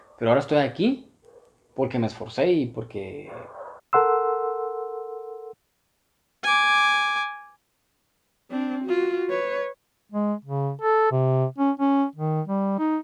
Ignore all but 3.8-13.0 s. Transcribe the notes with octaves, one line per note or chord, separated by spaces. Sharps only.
A4 A#4 F#5 C6 E6
G#5 D6
C4 D4
F4 F#4
B4 C#5
G#3
C#3
A4
C3
C#4
C#4
D#3
G3
D#4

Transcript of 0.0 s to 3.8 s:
pero ahora estoy aquí porque me esforcé y porque